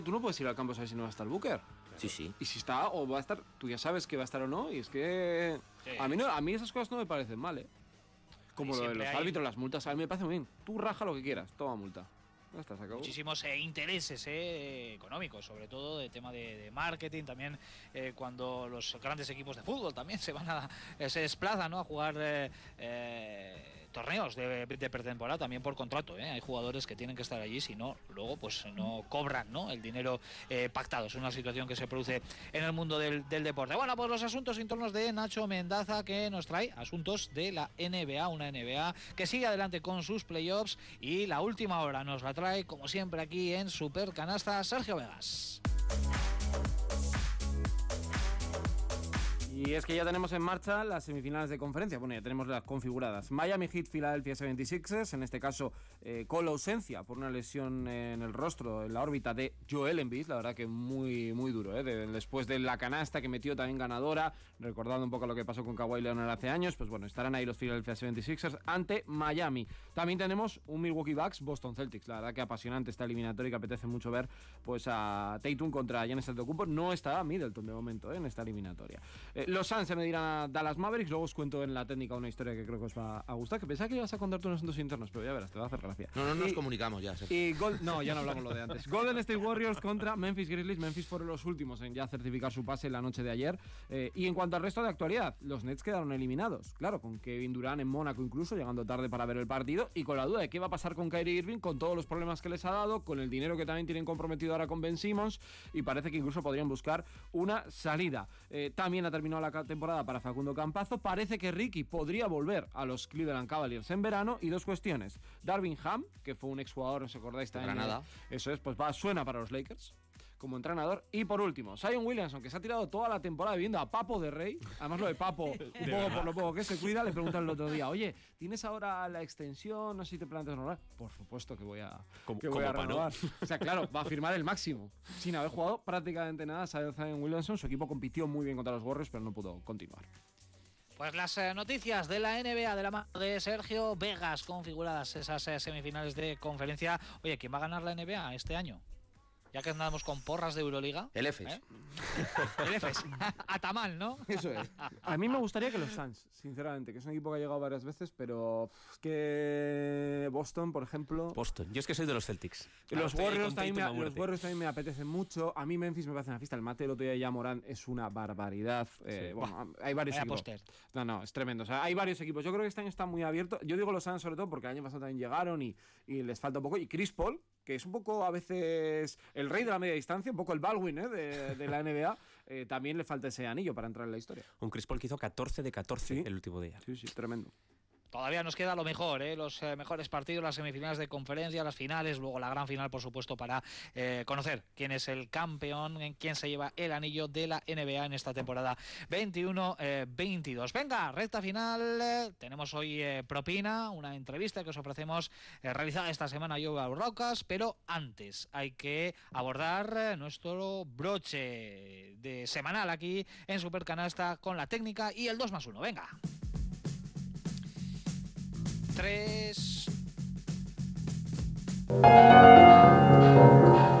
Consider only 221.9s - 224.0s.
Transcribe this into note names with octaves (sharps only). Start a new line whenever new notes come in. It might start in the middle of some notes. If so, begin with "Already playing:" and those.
Already playing: F1 C3
A#3 F5 G#5
F#5
F#2 F#5
F5
F3 F5
C#2
C#3
F1
F3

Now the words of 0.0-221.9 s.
tú no puedes ir al campo a saber si no va a estar Booker. Sí, sí. Y si está o va a estar, tú ya sabes que va a estar o no y es que Sí. a mí no, a mí esas cosas no me parecen mal, ¿eh? Como lo de los hay- árbitros, las multas, a mí me parece muy bien. Tú raja lo que quieras, toma multa. Ya está, se acabó. muchísimos eh, intereses eh, económicos, sobre todo de tema de, de marketing, también eh, cuando los grandes equipos de fútbol también se van a eh, se desplazan ¿no? a jugar eh, eh, torneos de, de pretemporada también por contrato. Hay jugadores que tienen que estar allí, si no, luego pues no cobran ¿no? el dinero pactado. Es una situación que se produce en el mundo del, del deporte. Bueno, pues los asuntos internos de Nacho Mendaza que nos trae asuntos de la NBA, una NBA que sigue adelante con sus playoffs y la última hora nos la trae como siempre aquí en Super Canasta Sergio Vegas. Y es que ya tenemos en marcha las semifinales de conferencia. Bueno, ya tenemos las configuradas. Miami Heat, Philadelphia 76ers. En este caso, eh, con la ausencia por una lesión en el rostro, en la órbita de Joel Embiid. La verdad que muy, muy duro. ¿eh? De- después de la canasta que metió también ganadora, recordando un poco lo que pasó con Kawhi Leonard hace años, pues bueno, estarán ahí los Philadelphia 76ers ante Miami. También tenemos un Milwaukee Bucks, Boston Celtics. La verdad que apasionante esta eliminatoria y que apetece mucho ver pues a Tatum contra Giannis Antetokounmpo. No está Middleton de momento ¿eh? en esta eliminatoria. Eh, los Suns se medirán a Dallas Mavericks. Luego os cuento en la técnica una historia que creo que os va a gustar. Que pensaba que ibas a contarte unos asuntos internos, pero ya verás, te va a hacer gracia. No, no nos Y- comunicamos ya. Sergio. y Gol- no, ya no hablamos lo de antes. Golden State Warriors contra Memphis Grizzlies. Memphis fueron los últimos en ya certificar su pase la noche de ayer. Eh, y en cuanto al resto de actualidad, los Nets quedaron eliminados. Claro, con Kevin Durant en Mónaco incluso, llegando tarde para ver el partido. Y con la duda de qué va a pasar con Kyrie Irving, con todos los problemas que les ha dado, con el dinero que también tienen comprometido ahora con Ben Simmons. Y parece que incluso podrían buscar una salida. Eh, también ha terminado la ca- temporada para Facundo Campazo. Parece que Ricky podría volver a los Cleveland Cavaliers en verano. Y dos cuestiones. Darvin Ham, que fue un exjugador, ¿os acordáis también? Granada. Eso es, pues va, suena para los Lakers como entrenador. Y por último, Zion Williamson, que se ha tirado toda la temporada viendo a Papo de Rey. Además, lo de Papo, un poco por lo poco que se cuida, le preguntan el otro día, oye, ¿tienes ahora la extensión? No sé si te planteas renovar. Por supuesto que voy a, que voy a no. renovar. O sea, claro, va a firmar el máximo. Sin haber jugado prácticamente nada, Zion Williamson. Su equipo compitió muy bien contra los Warriors, pero no pudo continuar. Pues las eh, noticias de la NBA de la mano de Sergio Vegas, configuradas esas eh, semifinales de conferencia. Oye, ¿quién va a ganar la NBA este año? Ya que andamos con porras de Euroliga. El EFES. ¿eh? El EFES. Atamal, ¿no? Eso es. A mí me gustaría que los Suns, sinceramente, que es un equipo que ha llegado varias veces, pero es que Boston, por ejemplo... Boston. Yo es que soy de los Celtics. Los Warriors, también me, los muerte. Warriors también me apetecen mucho. A mí Memphis me parece una fiesta. El mate del otro día ya Morán es una barbaridad. Eh, bueno, hay varios Vaya equipos. póster. No, no, es tremendo. O sea, hay varios equipos. Yo creo que este año está muy abierto. Yo digo los Suns sobre todo porque el año pasado también llegaron y, y les falta un poco. Y Chris Paul, que es un poco a veces el rey de la media distancia, un poco el Baldwin ¿eh? de, de la NBA, eh, también le falta ese anillo para entrar en la historia. Un Chris Paul que hizo 14 de 14 Sí. el último día. Sí, sí, tremendo. Todavía nos queda lo mejor, ¿eh? los eh, mejores partidos, las semifinales de conferencia, las finales, luego la gran final, por supuesto, para eh, conocer quién es el campeón, en quién se lleva el anillo de la NBA en esta temporada 21-22. Venga, recta final. eh, tenemos hoy eh, propina, una entrevista que os ofrecemos eh, realizada esta semana yo a Rocas, pero antes hay que abordar eh, nuestro broche de semanal aquí en Supercanasta con la técnica y el 2 más 1. Venga. 3.